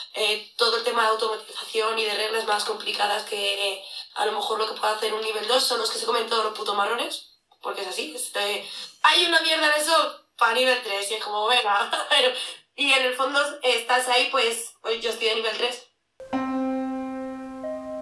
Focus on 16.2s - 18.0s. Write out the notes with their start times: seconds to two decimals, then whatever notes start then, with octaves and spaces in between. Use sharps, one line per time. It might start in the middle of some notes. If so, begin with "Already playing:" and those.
Already playing: C5
16.33 C4
17.63 D#5